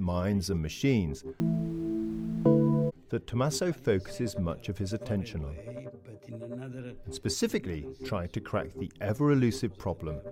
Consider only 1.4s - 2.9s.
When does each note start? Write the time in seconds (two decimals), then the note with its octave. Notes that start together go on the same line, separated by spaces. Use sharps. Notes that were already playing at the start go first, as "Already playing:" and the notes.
Already playing: E3 A3 E4
2.45 D3 A3 E4 B4